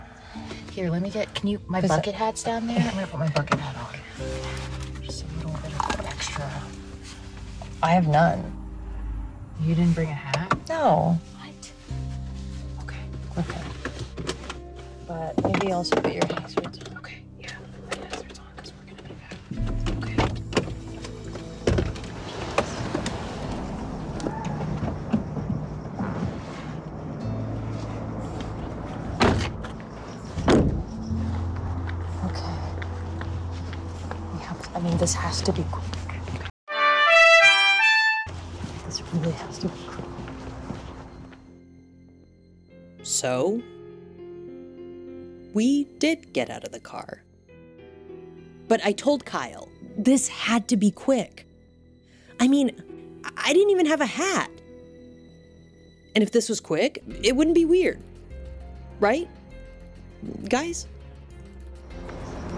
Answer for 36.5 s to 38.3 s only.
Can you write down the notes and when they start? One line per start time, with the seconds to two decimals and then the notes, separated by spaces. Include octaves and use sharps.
36.69 A3 D4 G4 D5
37.06 E5
37.41 G3 E4 G4 G5
37.78 A5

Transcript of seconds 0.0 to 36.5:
Here, let me get. Can you? My bucket hat's down there. I'm gonna put my bucket hat on. Just a little bit of extra. I have none. You didn't bring a hat? No. What? Okay. Okay. But maybe also put your hazards this has to be quick.